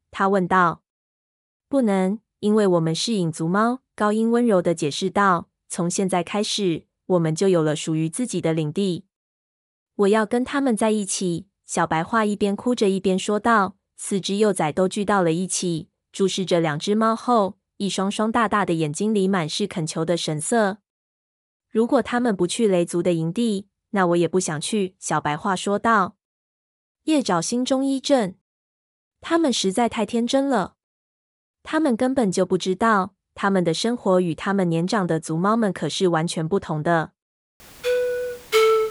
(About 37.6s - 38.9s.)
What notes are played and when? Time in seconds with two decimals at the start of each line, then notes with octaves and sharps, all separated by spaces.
37.84 B4
38.53 A4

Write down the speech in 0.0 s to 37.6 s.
他问道：“不能，因为我们是影族猫。”高音温柔的解释道：“从现在开始，我们就有了属于自己的领地。我要跟他们在一起。”小白话一边哭着一边说道。四只幼崽都聚到了一起，注视着两只猫后，一双双大大的眼睛里满是恳求的神色。如果他们不去雷族的营地，那我也不想去。”小白话说道。叶爪心中一震。他们实在太天真了。他们根本就不知道，他们的生活与他们年长的族猫们可是完全不同的。